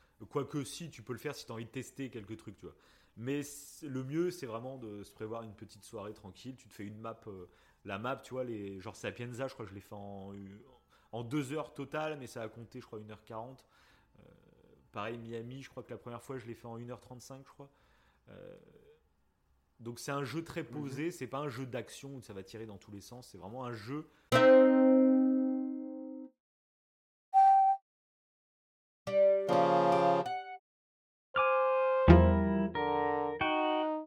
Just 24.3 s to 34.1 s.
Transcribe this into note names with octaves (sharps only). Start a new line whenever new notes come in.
C4 D#4 E5
G5
G3 D4
C#3 F3 A#3 C#4
G4
F#5
C5 G#5 D6 F6
E2 F3 G3 E4 A#4
D3 A#4
D#4 F#4 F#5 G5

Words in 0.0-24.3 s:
Quoique si, tu peux le faire si tu as envie de tester quelques trucs, tu vois. Mais le mieux, c'est vraiment de se prévoir une petite soirée tranquille. Tu te fais une map, euh, la map, tu vois, les genre Sapienza, je crois que je l'ai fait en en deux heures totales, mais ça a compté, je crois, 1h40. Pareil, Miami, je crois que la première fois, je l'ai fait en 1h35, je crois. Euh, donc c'est un jeu très posé, c'est pas un jeu d'action où ça va tirer dans tous les sens, c'est vraiment un jeu,